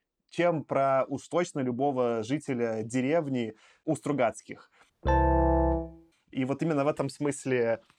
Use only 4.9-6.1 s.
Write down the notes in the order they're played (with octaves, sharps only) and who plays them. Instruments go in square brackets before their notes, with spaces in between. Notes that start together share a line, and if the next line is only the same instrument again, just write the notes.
[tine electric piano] C2 C5 A5 [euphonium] E3